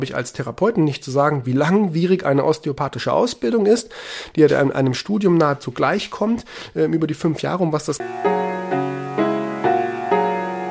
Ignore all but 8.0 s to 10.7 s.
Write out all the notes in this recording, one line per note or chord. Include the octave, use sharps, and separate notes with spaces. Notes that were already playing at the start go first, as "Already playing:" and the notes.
Already playing: A#2 F#4
F#3 G#4
C#3 F#4
G#3 E4
A#2 F#4
F#3 G#4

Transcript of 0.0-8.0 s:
ich, als Therapeuten nicht zu sagen, wie langwierig eine osteopathische Ausbildung ist, die ja einem, Studium nahezu gleichkommt, äh, über die fünf Jahre, um was das